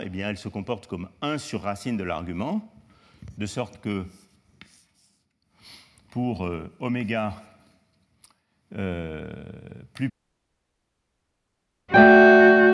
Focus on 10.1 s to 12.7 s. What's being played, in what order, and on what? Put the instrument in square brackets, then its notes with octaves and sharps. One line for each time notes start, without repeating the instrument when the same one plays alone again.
[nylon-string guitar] A3 D5 G5 [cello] F#4 [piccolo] G6